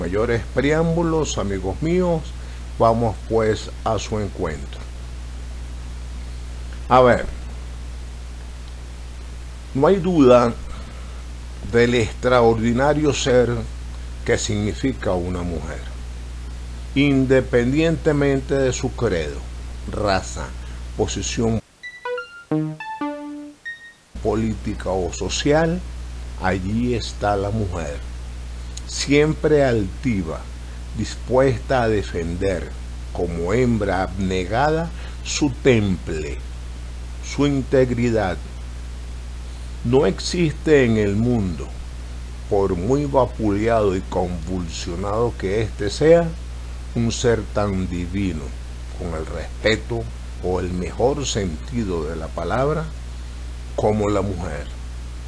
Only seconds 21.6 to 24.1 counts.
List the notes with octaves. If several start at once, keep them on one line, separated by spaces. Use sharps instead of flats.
B6
B4
F6
D#3
A5
D4
A#6